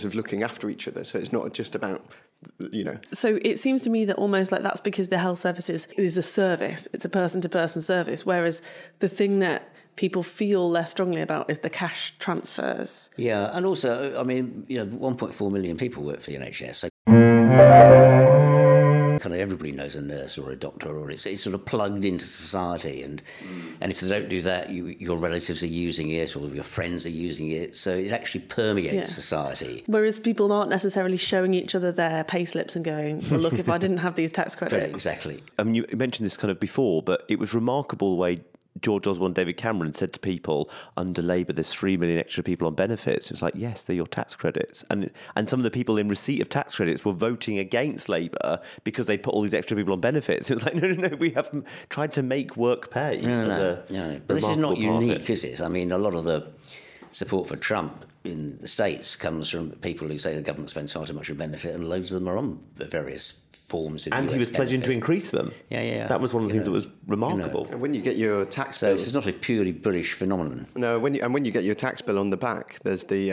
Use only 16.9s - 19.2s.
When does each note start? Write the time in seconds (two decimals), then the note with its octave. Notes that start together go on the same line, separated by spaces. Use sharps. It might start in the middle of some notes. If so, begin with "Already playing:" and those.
17.08 A#2
17.49 C3
17.58 D5
17.70 F5
17.79 D5
17.89 C5
18.30 D3